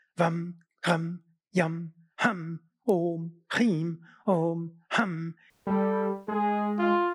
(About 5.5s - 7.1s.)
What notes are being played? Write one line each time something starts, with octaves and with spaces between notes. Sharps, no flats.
G3 A4
G#3 G#4
F4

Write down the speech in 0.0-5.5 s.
Vam, Ram, Yam, Ham, Om, him, Om, Ham,